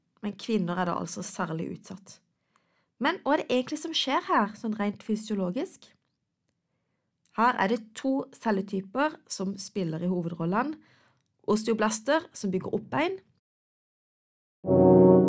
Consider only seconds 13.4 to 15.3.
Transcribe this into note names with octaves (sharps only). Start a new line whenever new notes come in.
F#2 C3 D#3 E3 F#3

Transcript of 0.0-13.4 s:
men kvinner er da altså særlig utsatt. Men hva er det egentlig som skjer her, sånn rent fysiologisk? Her er det to celletyper som spiller i hovedrollene. Osteoblaster, som bygger opp bein,